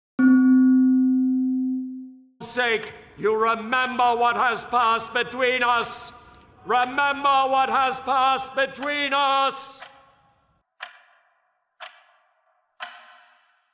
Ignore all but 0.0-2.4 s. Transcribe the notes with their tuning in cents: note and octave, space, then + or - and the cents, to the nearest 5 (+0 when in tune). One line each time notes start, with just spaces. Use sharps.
C4 -20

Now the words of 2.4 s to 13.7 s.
sake, you remember what has passed between us. Remember what has passed between us.